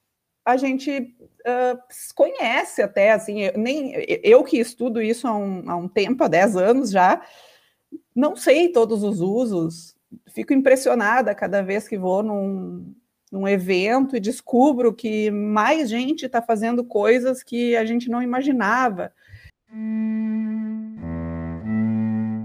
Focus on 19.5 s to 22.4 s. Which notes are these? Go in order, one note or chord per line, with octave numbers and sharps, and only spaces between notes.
A3
E2
A2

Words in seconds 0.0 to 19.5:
a gente uh, conhece até, assim, eu, nem eu que estudo isso há um, há um tempo, há 10 anos já, não sei todos os usos, fico impressionada cada vez que vou num, num evento e descubro que mais gente está fazendo coisas que a gente não imaginava,